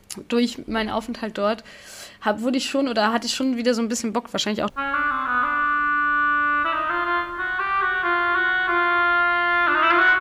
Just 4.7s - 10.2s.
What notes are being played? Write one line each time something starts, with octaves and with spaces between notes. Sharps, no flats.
C#4
D4
C4
B3
D4
E4
D#4
F4
F4
F#4
G4
F#4
F4
F#4
F4
D4
D#4
E4
F4
F#4